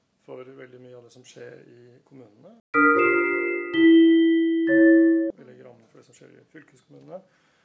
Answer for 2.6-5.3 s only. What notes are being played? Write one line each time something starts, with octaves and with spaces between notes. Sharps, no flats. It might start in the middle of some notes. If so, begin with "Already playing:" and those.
D4 A#4 D#6 F6 B6 D7
F4 G4 C5 B6 C7 E7
E4 B6 G7
E4 C#5 A6